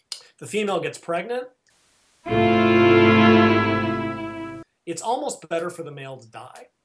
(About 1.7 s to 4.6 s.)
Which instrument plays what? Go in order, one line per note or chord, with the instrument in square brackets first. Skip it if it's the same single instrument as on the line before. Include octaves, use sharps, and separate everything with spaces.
[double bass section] G#1 C3 [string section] A3 [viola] E4 [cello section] F4